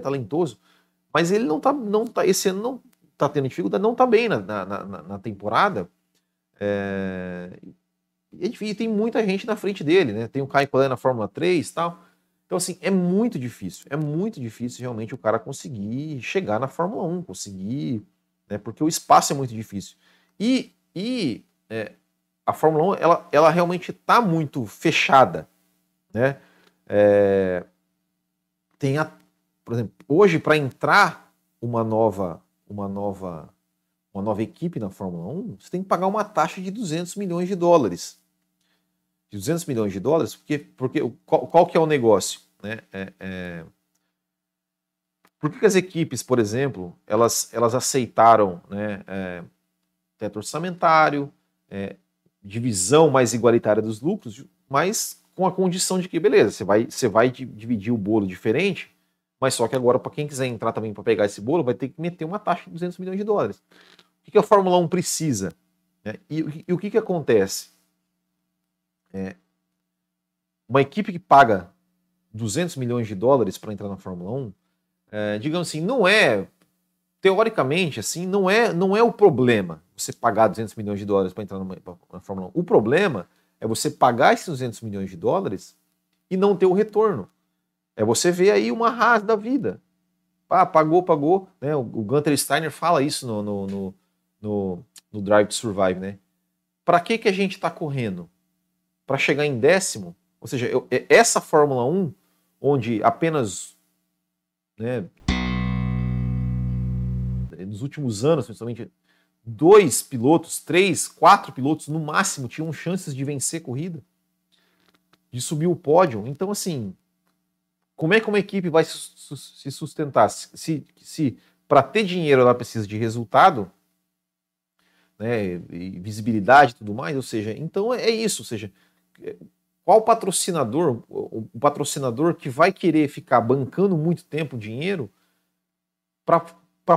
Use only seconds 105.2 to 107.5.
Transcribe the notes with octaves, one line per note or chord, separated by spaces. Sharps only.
B1 B2